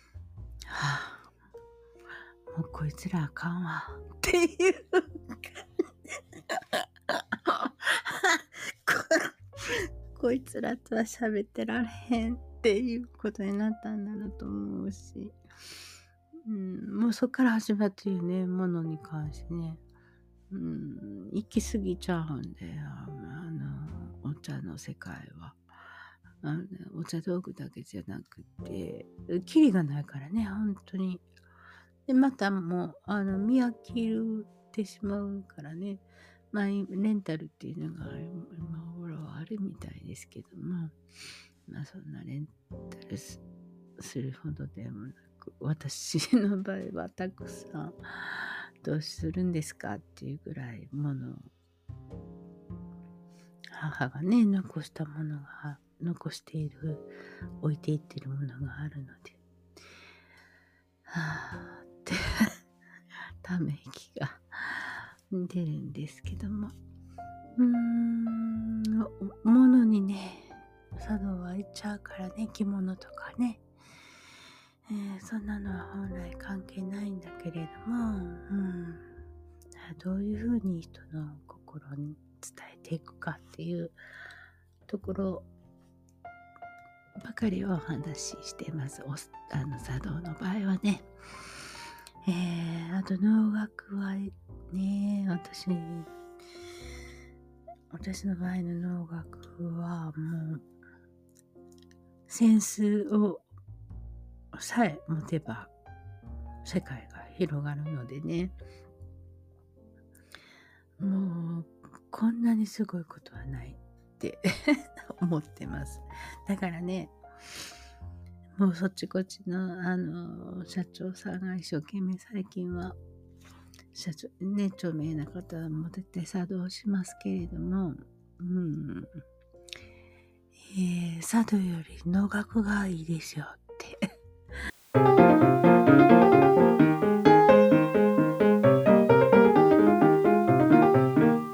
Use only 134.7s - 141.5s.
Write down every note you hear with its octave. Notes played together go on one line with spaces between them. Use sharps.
C3 G#4
G4
F3 A#3 F4
D#4
C3 F4
F3 A#3 F4
C#3 D#4
F4
F3 A#3 F4
G4
C#3 F4
G4
F3 A#3
D#3
G#3
D#3 G#4
G#3 C5
D#3
G#3
D#3
G#3
C3 C#5
G3 A#3 D#5
C3 A#4
C5
G3 A#3 A#4
G#4
D#3 G4
D#4
G#3
F4
D#3 G4
G#3 F4
C3 F4
D#4
D#3 A#3 F4
G4
C3
D#3 A#3